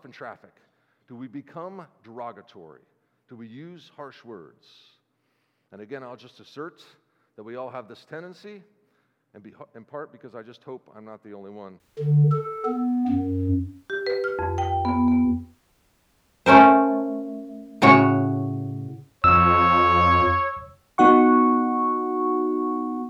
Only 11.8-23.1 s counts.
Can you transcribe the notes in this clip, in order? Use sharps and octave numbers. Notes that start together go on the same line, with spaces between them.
D3
A4
B3
F#2
G4
B4
F6
F2
G5
B3
B3
A3 C#4 A#4 C5
A2 C#3 F#4 C#5
F2 C#5 E6
B3 D#4 F#4 F#5 C#6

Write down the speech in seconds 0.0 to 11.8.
in traffic, Do we become derogatory? Do we use harsh words? And again, I'll just assert that we all have this tendency, and be, in part because I just hope I'm not the only one